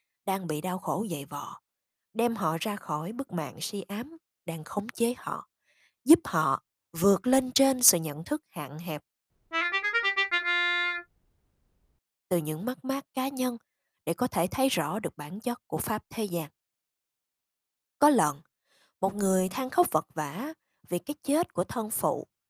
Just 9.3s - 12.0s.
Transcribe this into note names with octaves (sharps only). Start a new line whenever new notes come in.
E4
F4
G4
G#4
A#4
G4
G4
F4
F4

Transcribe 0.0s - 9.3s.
đang bị đau khổ dày vò, đem họ ra khỏi bức mạng si ám đang khống chế họ, giúp họ vượt lên trên sự nhận thức hạn hẹp